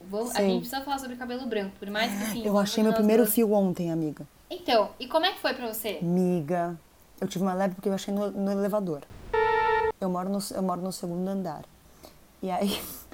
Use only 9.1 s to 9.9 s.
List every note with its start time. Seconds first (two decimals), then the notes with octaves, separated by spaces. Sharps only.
9.33 A4 A#4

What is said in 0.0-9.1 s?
Vou, a gente precisa falar sobre cabelo branco, por mais que assim. Eu achei meu primeiro duas- fio ontem, amiga. Então, e como é que foi pra você? Miga. Eu tive uma leve porque eu achei no, no elevador.